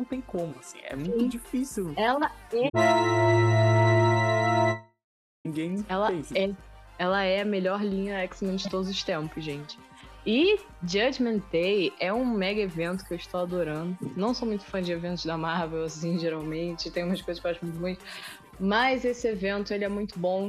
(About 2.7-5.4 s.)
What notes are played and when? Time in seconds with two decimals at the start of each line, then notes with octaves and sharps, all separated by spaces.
2.73 A2 F4 E5 A#5 B6